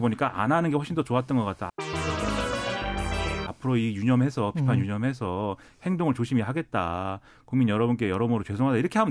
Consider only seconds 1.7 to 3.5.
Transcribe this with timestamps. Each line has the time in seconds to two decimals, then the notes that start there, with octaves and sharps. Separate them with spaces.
1.78 D#3 G4
1.93 E2 E4
2.07 G#2 D#4
2.17 E4
2.22 G#1
2.27 C#4
2.38 B1 B4
2.52 A#2 C#5
2.67 G3 G5
2.82 G1
2.96 E2 G5
3.11 G3 E5
3.26 D#3 G5